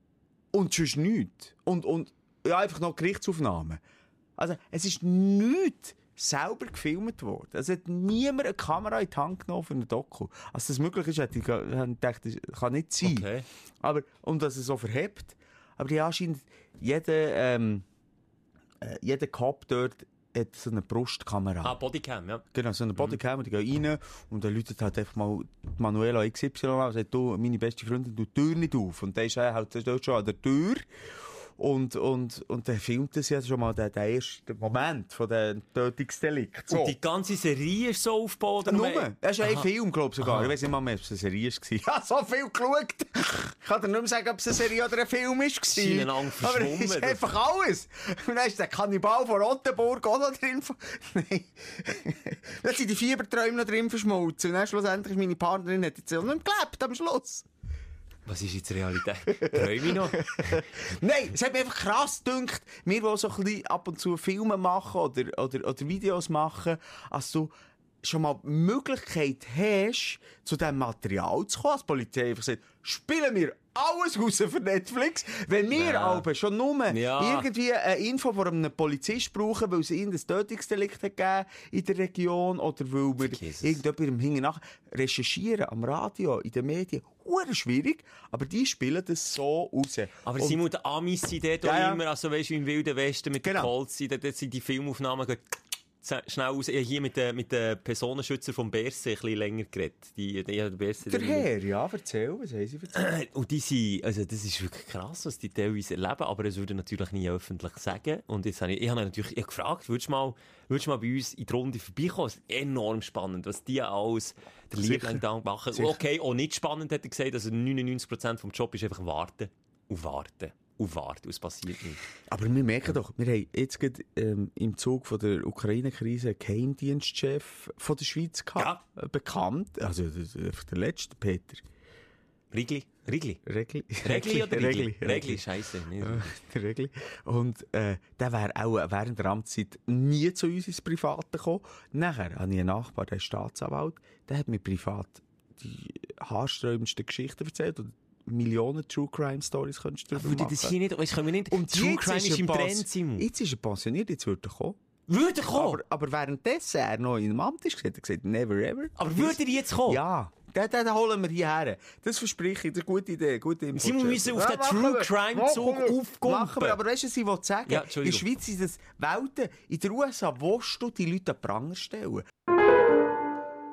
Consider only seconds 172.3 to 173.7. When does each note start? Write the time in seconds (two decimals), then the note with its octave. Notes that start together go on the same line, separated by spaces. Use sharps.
172.48 F4
172.58 G#4
172.68 B4
172.78 A#4
172.89 D4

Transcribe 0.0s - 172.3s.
und sonst nichts. Und, und, ja, einfach noch Gerichtsaufnahmen. Also, es ist nichts selber gefilmt worden. Es hat niemand eine Kamera in die Hand genommen für einen Doku. Also, das möglich ist, hätte ich gedacht, das kann nicht sein. Okay. Aber, und dass es so verhebt. Aber die anscheinend, jeder, ähm, äh, jeder Cop dort hat so eine Brustkamera. Ah, Bodycam, ja. Genau, so eine Bodycam, und die gehen rein und dann läutet halt einfach mal Manuela XY an und sagt, du, meine beste Freundin, du Tür nicht auf. Und dann ist er halt dort schon an der Tür. Und, und, und dann filmt es ja schon mal den, den ersten Moment von dem Tötungsdelikt. So. Und die ganze Serie ist so aufgebaut. Nur. mehr? Das ist ein Aha. Film, glaube ich sogar. Ich weiß nicht mal mehr, ob es eine Serie war. Ich habe so viel geschaut. Ich kann dir nicht mehr sagen, ob es eine Serie oder ein Film war. sind einander Aber es verschwommen. ist einfach alles. Und dann ist der Kannibal von Rottenburg auch noch drin. Nein. Dann sind die Fieberträume noch drin verschmolzen. Und dann schlussendlich meine Partnerin hat jetzt auch nicht gelebt am Schluss. Was ist jetzt Realität? Träume ich noch? Nein, es hat mir einfach krass gedacht, wir, die so ein bisschen ab und zu Filme machen oder, oder, oder Videos machen, als du schon mal die Möglichkeit hast, zu diesem Material zu kommen, als Polizei einfach sagt, spielen wir alles raus für Netflix. Wenn wir aber schon nur Ja. irgendwie eine Info von einem Polizist brauchen, weil es irgendein Tötungsdelikt hat gegeben in der Region oder weil wir irgendjemandem hinten nach recherchieren am Radio, in den Medien, hure schwierig, aber die spielen das so raus. Aber Und- Simon, die Amis sind dort Ja, ja. immer, also weißt du, im Wilden Westen mit Genau. den Colts, dort sind die Filmaufnahmen gehen schnell raus. Ich habe hier mit den, mit den Personenschützern vom Berse ein bisschen länger geredet. Die, die, die Berse, Der Herr, ja, erzähl, was haben sie erzählt? Und die sind, also das ist wirklich krass, was die teilweise erleben, aber es würde natürlich nie öffentlich sagen. Und jetzt habe ich, ich habe natürlich ich habe gefragt, würdest du mal, würdest du mal bei uns in die Runde vorbeikommen? Es ist enorm spannend, was die alles der Liebling machen. Sicher. Okay, auch nicht spannend, hat er gesagt, also 99% vom Job ist einfach warten und warten und warten, und es passiert nichts. Aber wir merken doch, wir haben jetzt gerade, ähm, im Zug von der Ukraine-Krise einen Geheimdienstchef von der Schweiz gehabt, äh, bekannt, also ist der letzte, Peter. Rigli? Rigli? Regli? Regli oder Rigli? Regli. Regli, scheisse. nicht. der Regli. Und äh, der wäre auch während der Amtszeit nie zu uns ins Private gekommen. Nachher habe ich einen Nachbar, der ist Staatsanwalt, der hat mir privat die haarsträubendsten Geschichten erzählt und Millionen True Crime Stories könntest du Würde machen. das hier nicht, weißt, können wir nicht, Und True Crime ist im Trend, Simon. Jetzt ist er pensioniert, jetzt wird er kommen. Würde er kommen? Aber, aber währenddessen er noch in einem Amt ist, hat er gesagt, never ever. Aber würde er jetzt kommen? Ja. Den, den holen wir hierher. Das verspreche ich. Das ist eine gute Idee, gute wir müssen auf den machen True. Crime Zug. Machen wir. Aber weißt du, was ich will sagen? Ja, in der Schweiz sind das Welten. In den USA willst du die Leute an den Pranger stellen.